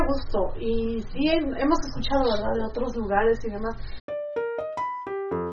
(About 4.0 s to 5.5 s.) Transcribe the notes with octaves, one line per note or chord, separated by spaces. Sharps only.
D5
A#4
D#5
B5
G4
F2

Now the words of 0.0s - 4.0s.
gusto. Y sí hemos escuchado, ¿verdad?, de otros lugares y demás.